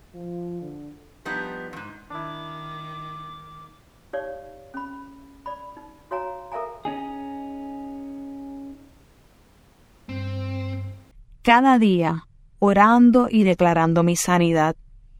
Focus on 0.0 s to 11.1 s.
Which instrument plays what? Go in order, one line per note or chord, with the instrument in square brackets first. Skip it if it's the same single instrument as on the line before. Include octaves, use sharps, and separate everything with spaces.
[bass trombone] F3
D3
[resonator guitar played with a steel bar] F3 G3 B3 D#4 G4
F2 G#2
[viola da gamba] D#3 [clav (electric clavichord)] D4 E4 [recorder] D6
[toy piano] D#4 G4 C#5 D5 F5
C#4 B5
D5 B5
D#4
F#4 C#5 F5 G#5 A#5
A4 A#4 E5 F5 G#5 A#5
[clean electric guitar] C#4 D#4 G#4
[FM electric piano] G2 [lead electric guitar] C4